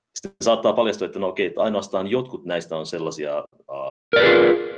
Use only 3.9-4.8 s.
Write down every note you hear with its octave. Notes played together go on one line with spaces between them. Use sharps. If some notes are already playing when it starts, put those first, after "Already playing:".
F4 G#4 A#4 B4 D5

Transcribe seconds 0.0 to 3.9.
sitten saattaa paljastua, että no okei, että ainoastaan jotkut näistä on sellaisia,